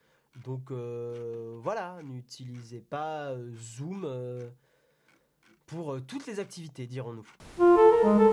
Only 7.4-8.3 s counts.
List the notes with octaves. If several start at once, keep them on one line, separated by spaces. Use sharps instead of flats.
F4
A4
A#4
G#3
A4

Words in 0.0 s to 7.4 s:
Donc euh, voilà, n'utilisez pas Zoom pour toutes les activités, dirons-nous.